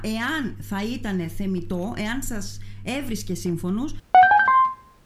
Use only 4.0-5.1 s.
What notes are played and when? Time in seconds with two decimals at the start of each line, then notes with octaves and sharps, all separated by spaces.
4.15 F#5
4.23 G6
4.31 G#5
4.39 G6
4.48 C6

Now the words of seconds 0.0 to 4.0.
Εάν θα ήταν θεμητό, εάν σας έβρισκε σύμφωνου